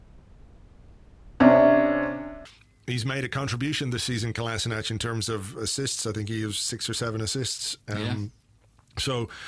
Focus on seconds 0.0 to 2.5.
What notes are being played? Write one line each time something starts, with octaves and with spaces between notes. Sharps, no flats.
C3 C#4 D4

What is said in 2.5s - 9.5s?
he's made a contribution this season, Kolasinac, in terms of assists. I think he has six or seven assists. Um, Yeah. So,